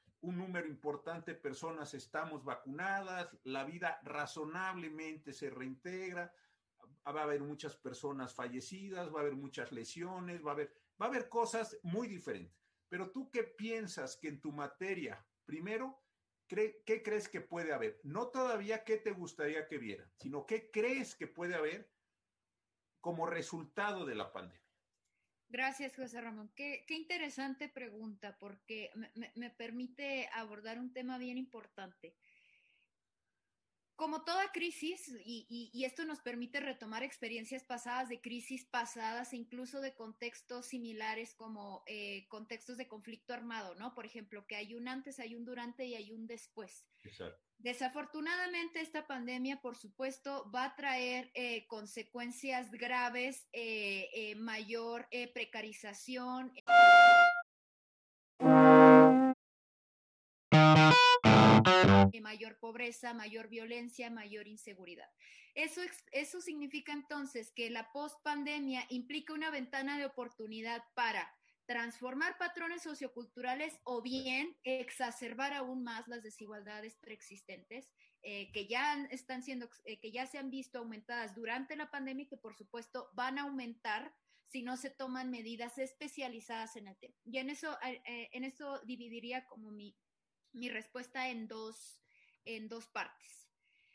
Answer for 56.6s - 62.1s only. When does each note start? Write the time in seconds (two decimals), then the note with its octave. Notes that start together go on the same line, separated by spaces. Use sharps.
56.70 F5
58.43 D#3 C4
60.53 D#3
60.76 D#3
60.91 B4
61.25 C#2 A2
61.66 F#3
61.84 C#2 G2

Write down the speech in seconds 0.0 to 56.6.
un número importante de personas estamos vacunadas, la vida razonablemente se reintegra, va a haber muchas personas fallecidas, va a haber muchas lesiones, va a haber, va a haber cosas muy diferentes. Pero tú qué piensas que en tu materia, primero, ¿qué crees que puede haber? No todavía qué te gustaría que viera, sino qué crees que puede haber como resultado de la pandemia. Gracias, José Ramón. Qué, interesante pregunta, porque me, permite abordar un tema bien importante como toda crisis, y, esto nos permite retomar experiencias pasadas de crisis pasadas, incluso de contextos similares como eh, contextos de conflicto armado, ¿no? Por ejemplo, que hay un antes, hay un durante y hay un después. Exacto. Desafortunadamente, esta pandemia, por supuesto, va a traer eh, consecuencias graves, eh, eh, mayor precarización,